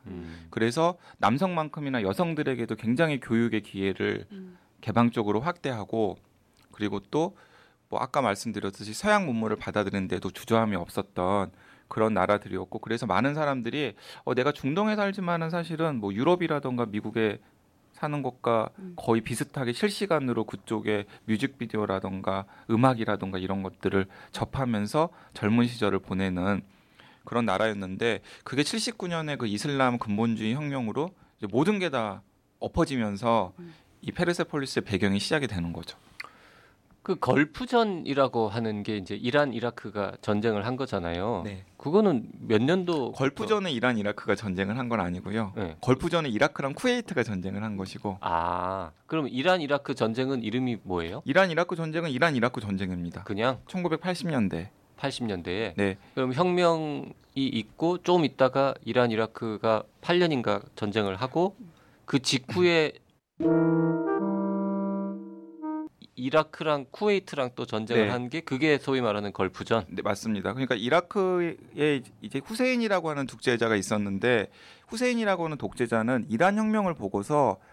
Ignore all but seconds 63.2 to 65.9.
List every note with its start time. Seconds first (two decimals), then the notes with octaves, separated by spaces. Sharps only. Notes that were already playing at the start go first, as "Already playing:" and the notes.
63.40 E3 D#4 E4 A#4
64.06 G4
64.20 G3
65.57 D#4